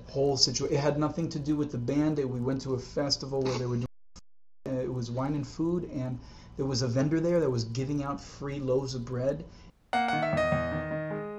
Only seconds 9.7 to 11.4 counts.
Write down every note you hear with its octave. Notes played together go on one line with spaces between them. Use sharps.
A#3 F#5
D#3 F#5
E5
E2 D#5
E2
D#3
D#3
G#3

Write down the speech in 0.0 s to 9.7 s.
whole situation. It had nothing to do with the band. It, we went to a festival where they were doing. It was wine and food, and there was a vendor there that was giving out free loaves of bread,